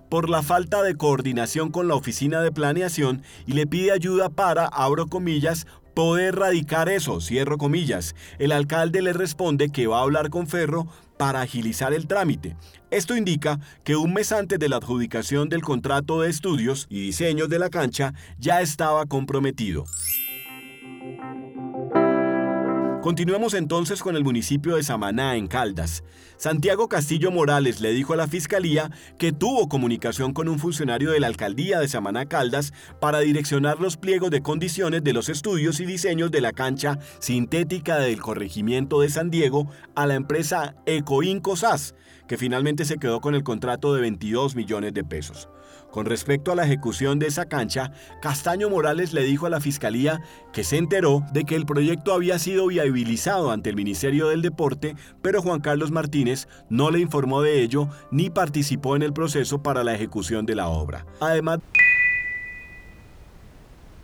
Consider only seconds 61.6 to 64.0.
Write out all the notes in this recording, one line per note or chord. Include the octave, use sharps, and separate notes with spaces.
B6 D#7